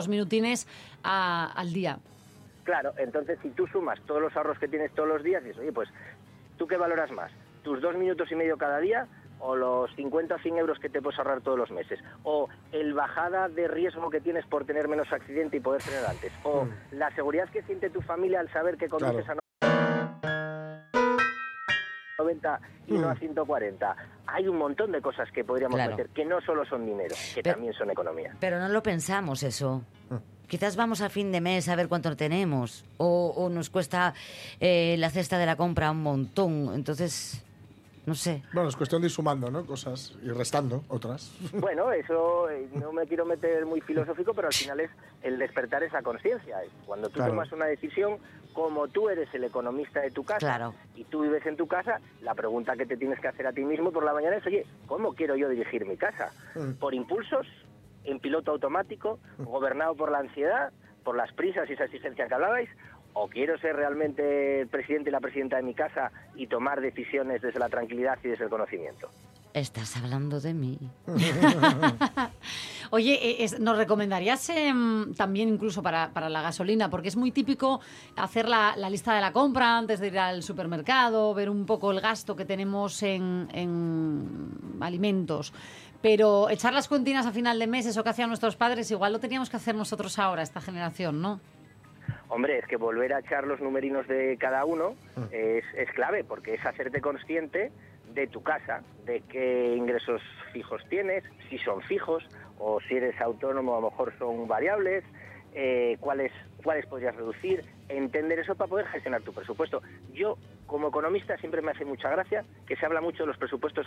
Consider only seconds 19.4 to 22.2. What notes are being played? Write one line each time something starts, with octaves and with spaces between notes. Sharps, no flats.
D#3 E3 A#3 B3 C#5 D5
D#3 G#6
B3 A#4 B4
E6 G6 A#6 B6 D#7
G#6 A#6 D7 F7 G7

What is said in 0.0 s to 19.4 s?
Dos minutines a- al día. Claro, entonces si tú sumas todos los ahorros que tienes todos los días, dices, oye, pues, ¿tú qué valoras más? ¿Tus dos minutos y medio cada día o los 50 o 100 euros que te puedes ahorrar todos los meses? ¿O el bajada de riesgo que tienes por tener menos accidente y poder tener antes? ¿O la seguridad que siente tu familia al saber que conduces Claro.